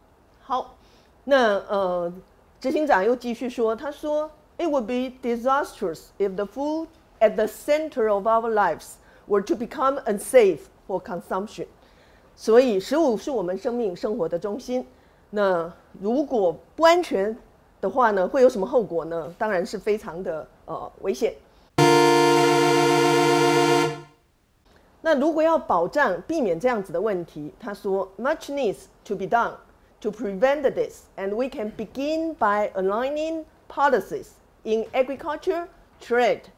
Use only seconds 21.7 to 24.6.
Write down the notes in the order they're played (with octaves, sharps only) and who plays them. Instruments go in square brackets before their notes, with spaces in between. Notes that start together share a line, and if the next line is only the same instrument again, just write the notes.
[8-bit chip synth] D3 F4 A#4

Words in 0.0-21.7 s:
好，那呃，执行长又继续说，他说。It would be disastrous if the food at the center of our lives were to become unsafe for consumption. 所以，食物是我们生命生活的中心。那如果不安全的话呢，会有什么后果呢？当然是非常的呃危险。